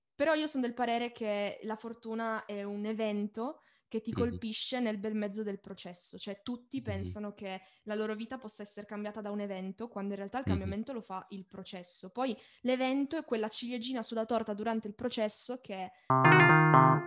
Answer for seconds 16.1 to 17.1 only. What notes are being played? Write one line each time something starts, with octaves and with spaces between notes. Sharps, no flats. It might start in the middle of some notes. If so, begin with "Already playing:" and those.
Already playing: C3
D#3 F4
F#4
F4
D#3
C3